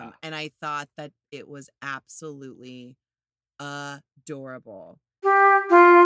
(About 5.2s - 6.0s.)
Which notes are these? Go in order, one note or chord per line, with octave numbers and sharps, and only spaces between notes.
G4
F4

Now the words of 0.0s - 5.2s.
Um, and I thought that it was absolutely adorable